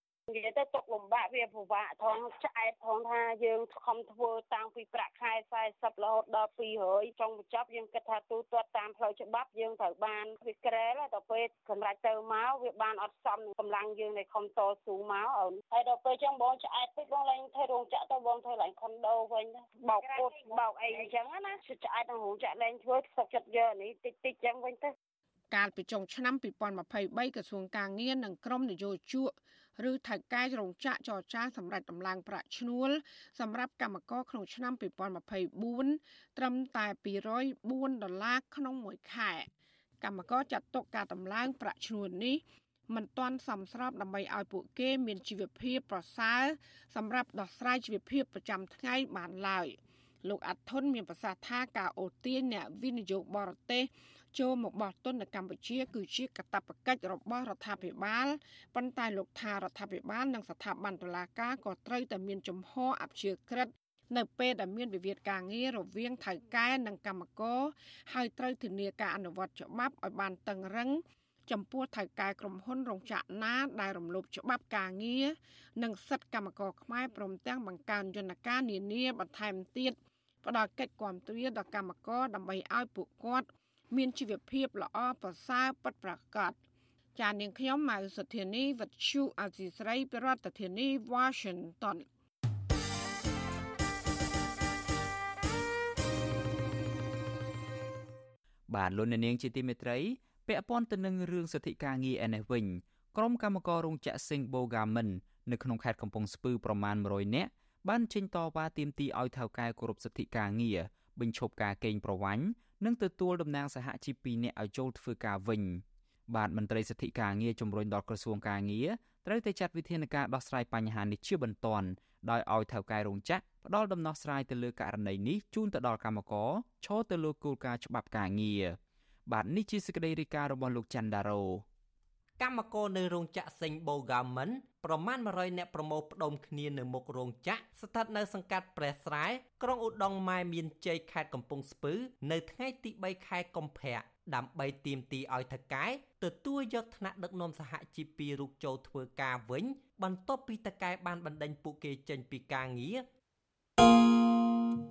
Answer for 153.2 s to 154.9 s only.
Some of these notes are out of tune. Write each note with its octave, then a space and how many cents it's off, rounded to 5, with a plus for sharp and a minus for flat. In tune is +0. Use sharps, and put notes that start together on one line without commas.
A#3 +0 F4 +0 G#4 +0